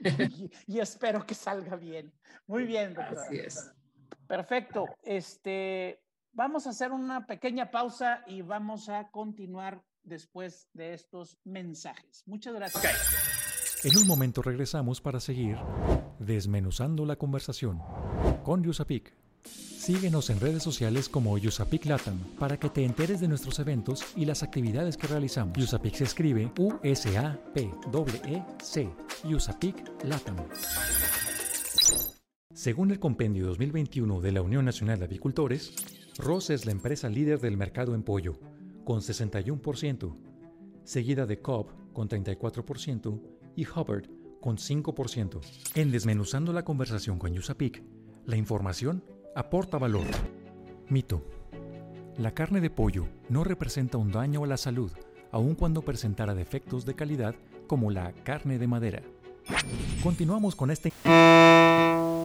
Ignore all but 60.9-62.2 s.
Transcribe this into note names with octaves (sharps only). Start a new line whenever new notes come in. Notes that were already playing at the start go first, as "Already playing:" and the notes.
E3